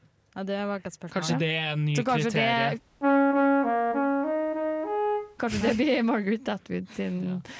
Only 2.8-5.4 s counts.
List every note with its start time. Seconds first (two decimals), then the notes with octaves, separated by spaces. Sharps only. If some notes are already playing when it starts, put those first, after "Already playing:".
3.03 C#4
3.33 C#4
3.64 A#3
3.94 C#4
4.24 D#4
4.55 D#4
4.85 G#4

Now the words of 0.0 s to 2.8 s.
Ja, det var ikke et spørsmål. Kanskje det er en ny Så kanskje det, kriterium.